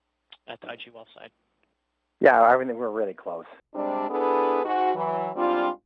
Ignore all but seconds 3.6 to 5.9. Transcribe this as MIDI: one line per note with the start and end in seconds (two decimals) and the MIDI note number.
3.74 4.09 48
3.74 4.09 55
3.74 4.09 56
3.74 4.09 60
3.74 4.09 62
4.09 4.62 59
4.09 4.62 62
4.09 4.62 64
4.09 4.62 68
4.09 4.62 69
4.09 4.62 71
4.64 4.92 44
4.64 4.92 66
4.93 5.29 52
4.93 5.29 54
5.35 5.68 44
5.35 5.68 55
5.35 5.68 60
5.35 5.68 62
5.35 5.68 65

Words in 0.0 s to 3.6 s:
at the IG Wealth side? Yeah, I think we're really close.